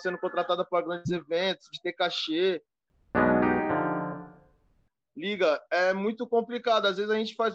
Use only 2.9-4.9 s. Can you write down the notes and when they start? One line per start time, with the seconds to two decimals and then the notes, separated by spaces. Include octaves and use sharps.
3.15 B1 B2 G#3 B3 D4
3.42 D#4 G4
3.69 D3 F3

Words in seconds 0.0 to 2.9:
sendo contratada para grandes eventos, de ter cachê.